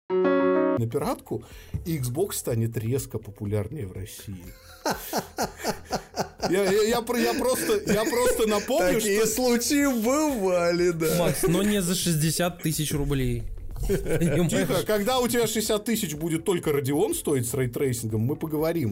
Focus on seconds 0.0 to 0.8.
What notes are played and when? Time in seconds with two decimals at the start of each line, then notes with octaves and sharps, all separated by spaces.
0.10 F#3
0.24 C#4
0.40 F#3
0.55 D#4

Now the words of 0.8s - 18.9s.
на пиратку, и Xbox станет резко популярнее в России. Я, я, я, я, просто, я просто напомню, Такие что... случаи бывали, да. Макс, но не за 60 тысяч рублей. Тихо, когда у тебя 60 тысяч будет только Radeon стоить с рейтрейсингом, мы поговорим.